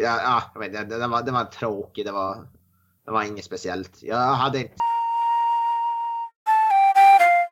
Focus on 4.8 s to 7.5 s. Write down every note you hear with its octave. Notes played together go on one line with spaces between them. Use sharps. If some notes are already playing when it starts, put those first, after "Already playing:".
Already playing: A#5
A5
G5
G5
F5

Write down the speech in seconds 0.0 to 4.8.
ja, jag vet, inte, den, var, den var tråkig. Det var, det var inget speciellt. Jag hade inte,